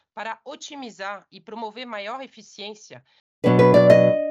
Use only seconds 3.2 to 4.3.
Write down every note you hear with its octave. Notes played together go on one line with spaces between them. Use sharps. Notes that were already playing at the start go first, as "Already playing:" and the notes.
B2 F#3 B3 D4 B4
B4
D5
D#5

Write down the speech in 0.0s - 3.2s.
para otimizar e promover maior eficiência